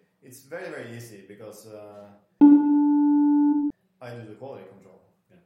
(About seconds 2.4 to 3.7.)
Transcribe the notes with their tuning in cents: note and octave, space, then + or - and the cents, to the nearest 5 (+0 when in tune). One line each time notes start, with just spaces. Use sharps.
D4 -10